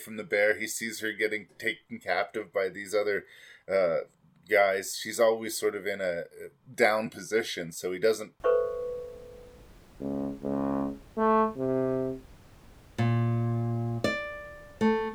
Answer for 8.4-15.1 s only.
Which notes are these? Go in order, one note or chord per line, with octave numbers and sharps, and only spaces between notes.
A4 B4 C5 E5 C#6
C#2
C#2
A3
C3
A#2
D5
A3